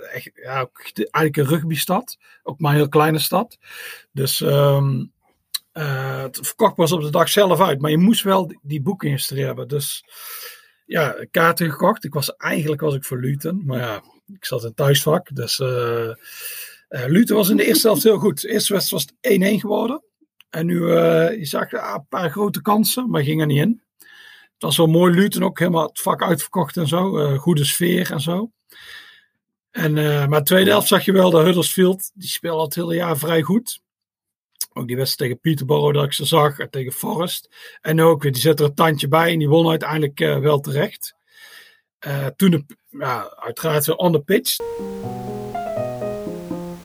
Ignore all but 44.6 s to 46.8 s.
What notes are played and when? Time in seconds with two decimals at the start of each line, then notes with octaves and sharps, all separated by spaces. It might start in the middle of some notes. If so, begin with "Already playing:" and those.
Already playing: A#4
44.79 G3
45.03 B2
45.27 G#3
45.52 G#3 F5
45.66 E5
45.76 B2 D#5
46.01 G#3 D#5
46.27 F3
46.51 F3